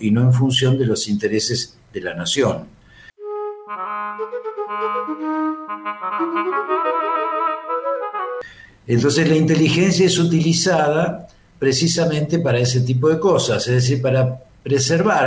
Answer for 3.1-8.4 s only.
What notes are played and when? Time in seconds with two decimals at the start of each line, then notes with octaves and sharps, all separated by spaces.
3.19 G#4
3.68 G#3
3.77 F#3
3.86 G#3
4.18 A4
4.31 B4
4.44 A4
4.56 G#4
4.68 G#3
4.81 A4
4.94 B4
5.07 D#4
5.19 D#4
5.69 G#3
5.85 G#3
6.02 F#3
6.11 G#3
6.19 F#3 E4
6.31 E4
6.35 G#3
6.44 F#4
6.52 C#4
6.55 G#4
6.68 D#4 F#4
6.76 E4
6.84 D#4 B4
6.92 E4
7.00 D#4 G#4
7.08 E4
7.15 D#4
7.18 A4
7.24 E4
7.31 D#4
7.35 A4
7.39 E4
7.47 D#4
7.68 E4 B4
7.82 E4 C#5
7.95 B4
8.02 G#4
8.14 G#4
8.18 F#4 B4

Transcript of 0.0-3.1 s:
y no en función de los intereses de la nación.